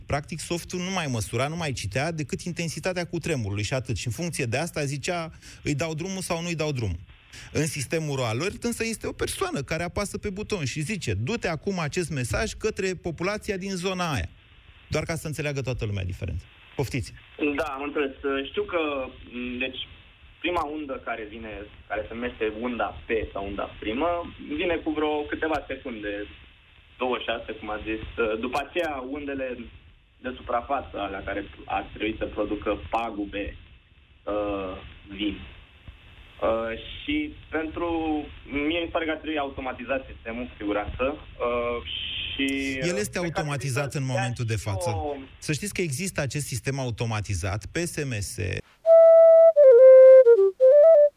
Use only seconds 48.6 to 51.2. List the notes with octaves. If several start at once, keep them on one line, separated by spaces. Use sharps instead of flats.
E5
D5
C5
A#4
C5
A#4
G4
C5
D5
E5
D5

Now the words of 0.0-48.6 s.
Practic, softul nu mai măsura, nu mai citea decât intensitatea cu tremurului și atât. Și în funcție de asta zicea, îi dau drumul sau nu îi dau drumul. În sistemul alert însă este o persoană care apasă pe buton și zice, du-te acum acest mesaj către populația din zona aia. Doar ca să înțeleagă toată lumea diferența. Poftiți. Da, am înțeles. Știu că, deci, prima undă care vine, care se numește unda P sau unda primă, vine cu vreo câteva secunde, 26, cum a zis. După aceea, undele de suprafață, alea care ar trebui să producă pagube, uh, vin. Uh, și pentru mie mi pare că ar trebui automatizat sistemul, cu siguranță. Uh, și El este automatizat în momentul de față. O... Să știți că există acest sistem automatizat pe SMS